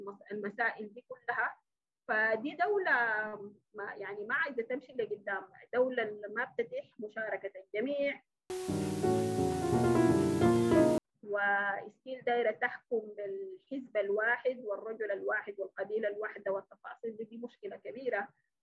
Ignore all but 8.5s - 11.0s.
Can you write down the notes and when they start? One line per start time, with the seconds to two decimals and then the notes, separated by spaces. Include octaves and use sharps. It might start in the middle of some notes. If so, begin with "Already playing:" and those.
Already playing: F#4
8.68 G2 D#3 F#3
9.02 A2 E3 A3 C#4 F#4
9.37 E2 C#3 F#3
9.62 F4
9.72 B2 F#3 A#3 F#4
9.84 F4
9.95 E4
10.07 F#2 D3 G3
10.41 A#2 F3 A#3 F4
10.71 E4
10.75 C#3 F3 A#3 D#4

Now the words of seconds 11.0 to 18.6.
وستيل دايرة تحكم بالحزب الواحد والرجل الواحد والقبيلة الواحدة والتفاصيل دي, مشكلة كبيرة.